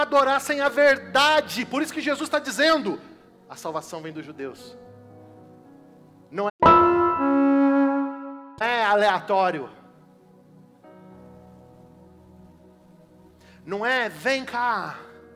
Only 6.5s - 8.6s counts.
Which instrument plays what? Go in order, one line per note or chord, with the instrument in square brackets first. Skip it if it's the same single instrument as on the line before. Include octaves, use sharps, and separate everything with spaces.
[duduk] F4 [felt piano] B5 E6
[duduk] C#4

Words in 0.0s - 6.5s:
adorar sem a verdade. Por isso que Jesus está dizendo: a salvação vem dos judeus, não